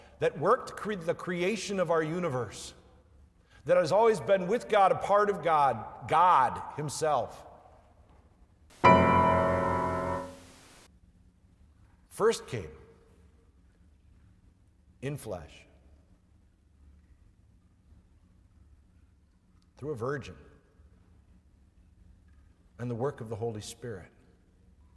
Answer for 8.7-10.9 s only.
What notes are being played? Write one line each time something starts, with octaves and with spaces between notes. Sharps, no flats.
F1 F#2 B5 D7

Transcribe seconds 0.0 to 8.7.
that worked cre- the creation of our universe, that has always been with God, a part of God, God Himself